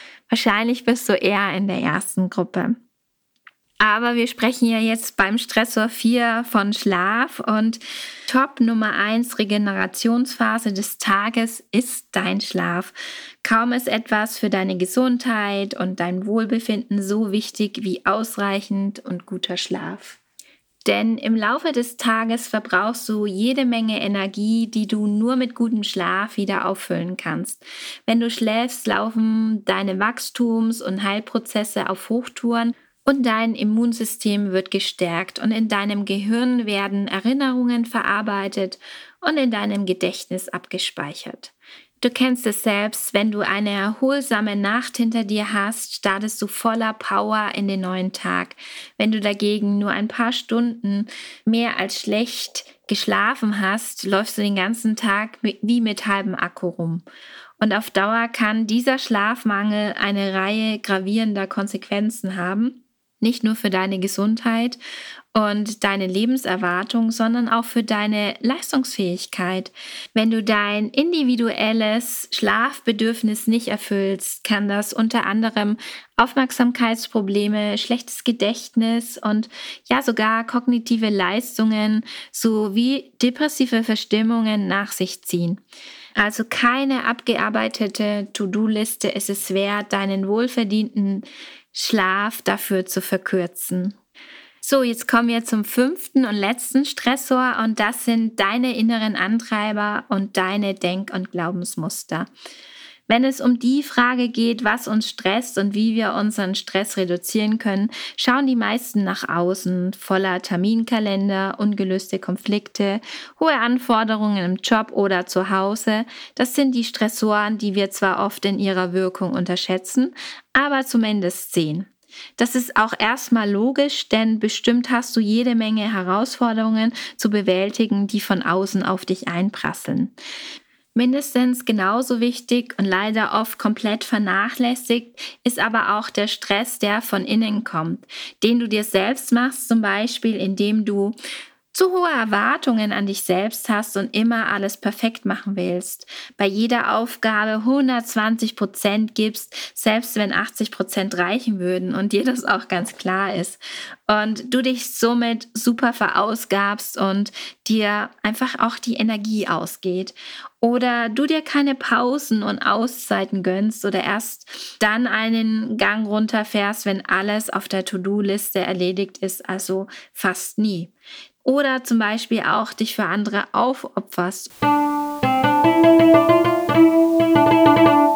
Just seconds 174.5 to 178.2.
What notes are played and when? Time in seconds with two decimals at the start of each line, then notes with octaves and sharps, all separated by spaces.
174.62 D4
175.23 C4
175.44 D4
175.64 E4
175.84 E4
175.99 E4
176.14 D4
176.29 F4
176.45 F4
176.69 D4
176.74 E4
177.20 E4
177.35 D4
177.46 D4
177.51 E4
177.66 D4
177.76 E4
177.86 D4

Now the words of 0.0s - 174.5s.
Wahrscheinlich bist du eher in der ersten Gruppe. Aber wir sprechen ja jetzt beim Stressor 4 von Schlaf und Top Nummer 1 Regenerationsphase des Tages ist dein Schlaf. Kaum ist etwas für deine Gesundheit und dein Wohlbefinden so wichtig wie ausreichend und guter Schlaf. Denn im Laufe des Tages verbrauchst du jede Menge Energie, die du nur mit gutem Schlaf wieder auffüllen kannst. Wenn du schläfst, laufen deine Wachstums- und Heilprozesse auf Hochtouren und dein Immunsystem wird gestärkt und in deinem Gehirn werden Erinnerungen verarbeitet und in deinem Gedächtnis abgespeichert. Du kennst es selbst, wenn du eine erholsame Nacht hinter dir hast, startest du voller Power in den neuen Tag. Wenn du dagegen nur ein paar Stunden mehr als schlecht geschlafen hast, läufst du den ganzen Tag wie mit halbem Akku rum. Und auf Dauer kann dieser Schlafmangel eine Reihe gravierender Konsequenzen haben nicht nur für deine Gesundheit und deine Lebenserwartung, sondern auch für deine Leistungsfähigkeit. Wenn du dein individuelles Schlafbedürfnis nicht erfüllst, kann das unter anderem Aufmerksamkeitsprobleme, schlechtes Gedächtnis und ja sogar kognitive Leistungen sowie depressive Verstimmungen nach sich ziehen. Also keine abgearbeitete To-Do-Liste ist es wert, deinen wohlverdienten Schlaf dafür zu verkürzen. So, jetzt kommen wir zum fünften und letzten Stressor und das sind deine inneren Antreiber und deine Denk- und Glaubensmuster. Wenn es um die Frage geht, was uns stresst und wie wir unseren Stress reduzieren können, schauen die meisten nach außen, voller Terminkalender, ungelöste Konflikte, hohe Anforderungen im Job oder zu Hause. Das sind die Stressoren, die wir zwar oft in ihrer Wirkung unterschätzen, aber zumindest sehen. Das ist auch erstmal logisch, denn bestimmt hast du jede Menge Herausforderungen zu bewältigen, die von außen auf dich einprasseln. Mindestens genauso wichtig und leider oft komplett vernachlässigt ist aber auch der Stress, der von innen kommt, den du dir selbst machst, zum Beispiel indem du zu hohe Erwartungen an dich selbst hast und immer alles perfekt machen willst, bei jeder Aufgabe 120 Prozent gibst, selbst wenn 80 Prozent reichen würden und dir das auch ganz klar ist. Und du dich somit super verausgabst und dir einfach auch die Energie ausgeht. Oder du dir keine Pausen und Auszeiten gönnst oder erst dann einen Gang runterfährst, wenn alles auf der To-Do-Liste erledigt ist, also fast nie. Oder zum Beispiel auch dich für andere aufopferst